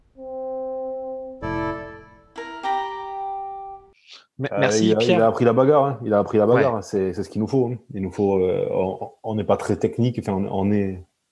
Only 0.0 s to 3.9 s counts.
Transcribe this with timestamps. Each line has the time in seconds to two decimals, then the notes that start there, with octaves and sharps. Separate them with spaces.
0.18 C4
1.42 F1 A2 E4 A4 D5
2.36 E4 A#4
2.63 G4 G5 A#5 B5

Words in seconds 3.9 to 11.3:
Merci, il, a, Pierre. il a appris la bagarre. Hein. Il a appris la bagarre. C'est ce qu'il nous faut. Hein. Il nous faut. Euh, on n'est pas très technique. Enfin, on est.